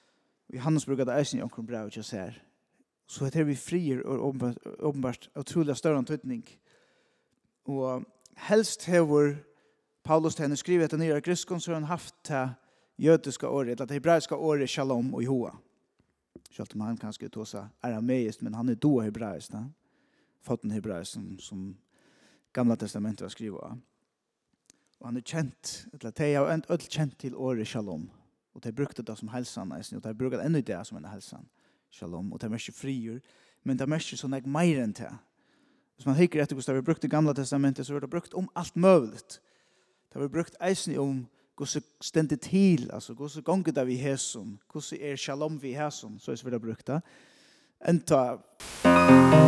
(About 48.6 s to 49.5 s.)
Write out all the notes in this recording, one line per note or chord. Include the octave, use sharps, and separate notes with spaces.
F2
D#6
C3
D#3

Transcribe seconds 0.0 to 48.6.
Og Johannes brukar det eisen i omkring brev og kjassar. Så heter vi frier og åpenbart utrolig større antydning. Og helst hever Paulus henne skriver att den nya gryskon så har han haft det jødiska året, eller det hebraiska året shalom og Jehova. Kjallt om han kanske tog sig arameiskt, men han är då da. Fått en hebraisk som, som gamla testamentet har skrivet av. Och han er känt, eller det har öll kjent til året shalom. Och det brukte det som hälsan, og det brukar ännu det som en hälsan. Shalom, och det er mest frier, men det er mest sånn jeg mer enn det. Hvis man hikker etter hvordan vi brukte gamla testamentet, så var det brukt om allt möjligt. Det var brukt eisen om hvordan stendet til, altså hvordan gonget er vi hæsum, hvordan er shalom vi hæsum, så er det vi har brukt det. Enta